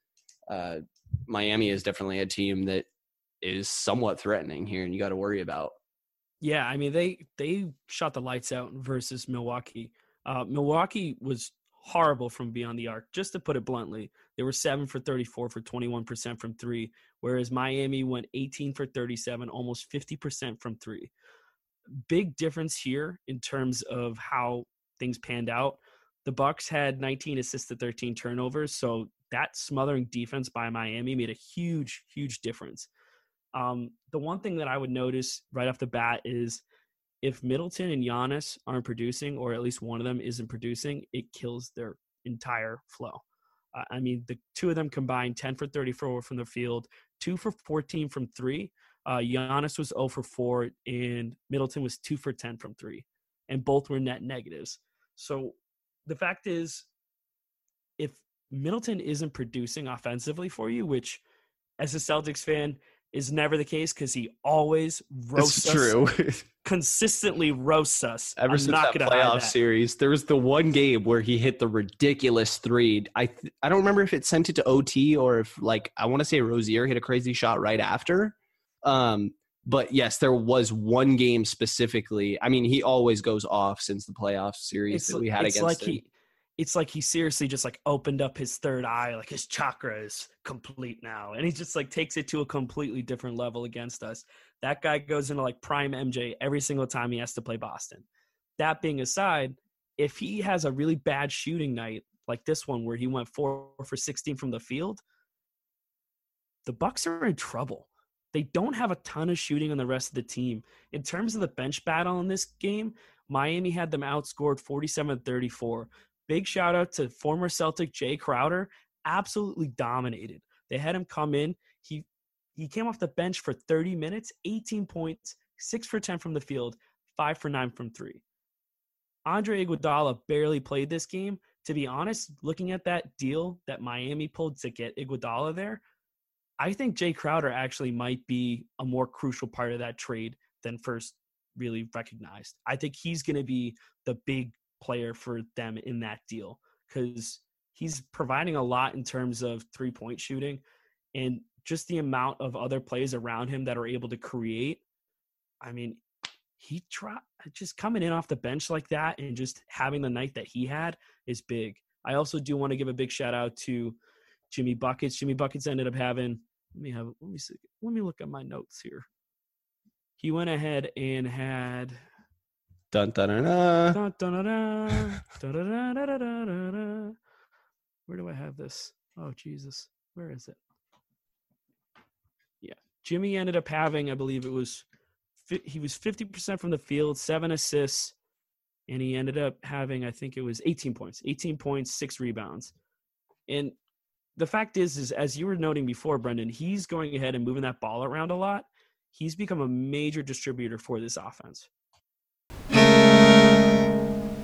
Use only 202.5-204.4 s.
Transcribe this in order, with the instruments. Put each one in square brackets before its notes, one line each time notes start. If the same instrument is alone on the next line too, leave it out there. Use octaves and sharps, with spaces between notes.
[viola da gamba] C#3 A3 A#4 [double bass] G#3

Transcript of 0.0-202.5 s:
uh, Miami is definitely a team that is somewhat threatening here, and you got to worry about. Yeah, I mean they they shot the lights out versus Milwaukee. Uh, Milwaukee was horrible from beyond the arc. Just to put it bluntly, they were seven for 34 for 21% from three, whereas Miami went 18 for 37, almost 50% from three. Big difference here in terms of how things panned out. The Bucks had 19 assists to 13 turnovers, so that smothering defense by Miami made a huge, huge difference. Um, the one thing that I would notice right off the bat is if Middleton and Giannis aren't producing, or at least one of them isn't producing, it kills their entire flow. Uh, I mean, the two of them combined 10 for 34 from the field, two for 14 from three. Uh, Giannis was 0 for 4, and Middleton was 2 for 10 from three, and both were net negatives. So the fact is, if Middleton isn't producing offensively for you, which as a Celtics fan is never the case because he always roasts it's true. consistently roasts us. Ever I'm since that playoff that. series, there was the one game where he hit the ridiculous three. I th- I don't remember if it sent it to OT or if like I want to say Rozier hit a crazy shot right after. Um, but yes, there was one game specifically. I mean, he always goes off since the playoff series it's, that we had against like him. He, it's like he seriously just like opened up his third eye, like his chakra is complete now, and he just like takes it to a completely different level against us. That guy goes into like prime MJ every single time he has to play Boston. That being aside, if he has a really bad shooting night like this one where he went four for 16 from the field, the Bucks are in trouble. They don't have a ton of shooting on the rest of the team. In terms of the bench battle in this game, Miami had them outscored 47 34. Big shout out to former Celtic Jae Crowder, absolutely dominated. They had him come in. He he came off the bench for 30 minutes, 18 points, 6 for 10 from the field, 5 for 9 from 3. Andre Iguodala barely played this game. To be honest, looking at that deal that Miami pulled to get Iguodala there, I think Jae Crowder actually might be a more crucial part of that trade than first really recognized. I think he's going to be the big player for them in that deal because he's providing a lot in terms of three point shooting and just the amount of other plays around him that are able to create. I mean, he try just coming in off the bench like that and just having the night that he had is big. I also do want to give a big shout out to Jimmy Buckets. Jimmy Buckets ended up having let me have let me see let me look at my notes here. He went ahead and had Dun, dun, dun, dun. Dun, dun, dun, dun, dun, dun, dun, dun, Where do I have this? Oh, Jesus. Where is it? Yeah. Jimmy ended up having, I believe it was, he was 50% from the field, seven assists, and he ended up having, I think it was 18 points, 18 points, six rebounds. And the fact is, is as you were noting before, Brenden, he's going ahead and moving that ball around a lot. He's become a major distributor for this offense.